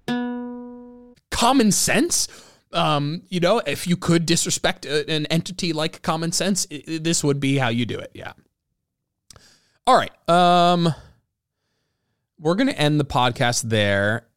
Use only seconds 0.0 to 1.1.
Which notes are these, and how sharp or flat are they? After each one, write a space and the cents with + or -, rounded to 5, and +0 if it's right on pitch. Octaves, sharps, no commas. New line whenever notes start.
B3 -20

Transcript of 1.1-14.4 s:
common sense. Um, you know, if you could disrespect an entity like common sense, it, this would be how you do it. Yeah. All right. Um, we're gonna end the podcast there.